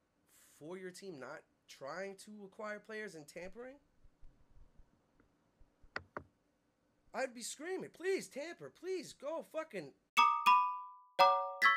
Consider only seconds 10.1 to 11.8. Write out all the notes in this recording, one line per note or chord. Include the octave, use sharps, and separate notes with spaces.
A#5 D6 D#6 C#7 E7
B5 D6 D#7
C#5 F#5 A#5 D6
C#6 E6 G#6 A6 B6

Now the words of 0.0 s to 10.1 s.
for your team not trying to acquire players and tampering? I'd be screaming, please tamper, please go fucking